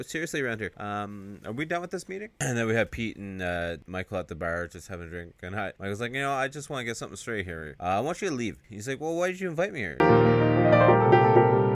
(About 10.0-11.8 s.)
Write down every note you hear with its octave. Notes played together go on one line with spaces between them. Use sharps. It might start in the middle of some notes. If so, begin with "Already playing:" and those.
Already playing: D#2 F3 G4 A#4
A#2
A#3
D#4
F3
D#5
A#2 D5
C5
G3 G4 A#4
C3 A4
G4
A#3 A4
C3 G4 A#4
G3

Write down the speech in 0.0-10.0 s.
seriously around here. Um, are we done with this meeting?" And then we have Pete and uh, Michael at the bar just having a drink. And hi, Michael's like, "You know, I just want to get something straight here. Uh, I want you to leave." He's like, "Well, why did you invite me here?"